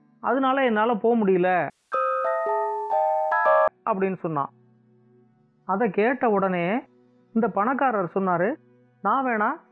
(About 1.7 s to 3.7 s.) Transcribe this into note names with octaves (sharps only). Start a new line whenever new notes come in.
C5 D#6 E6 G6
E5 A5 D#6 A#6
G#4 A5
D#5 G5 A5
F5 A5 B5 D#6 E6 G#6
C#5 D#5 G5 C#6 D6